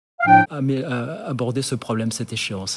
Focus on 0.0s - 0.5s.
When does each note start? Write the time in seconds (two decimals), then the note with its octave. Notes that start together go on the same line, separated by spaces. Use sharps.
0.20 F5
0.25 A2 F3 D4 G5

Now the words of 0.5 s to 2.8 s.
aborder ce problème, cette échéance.